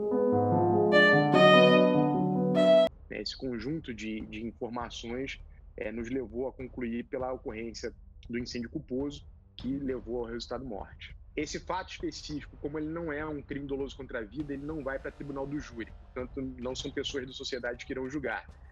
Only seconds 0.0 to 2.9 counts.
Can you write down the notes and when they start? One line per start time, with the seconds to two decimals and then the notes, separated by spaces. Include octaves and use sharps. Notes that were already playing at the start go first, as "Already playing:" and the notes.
Already playing: G#3
0.11 B3
0.32 G#2
0.52 F3
0.72 G#3
0.92 D4 D5
1.13 D3
1.33 F#3 D#5
1.54 B3
1.73 D4
1.94 D3
2.14 F#3
2.35 B3
2.55 D4 E5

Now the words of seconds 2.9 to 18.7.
Né? Esse conjunto de, de informações é, nos levou a concluir pela ocorrência do incêndio culposo, que levou ao resultado morte. esse fato específico, como ele não é um crime doloso contra a vida, ele não vai para tribunal do júri. Portanto, não são pessoas da sociedade que irão julgar.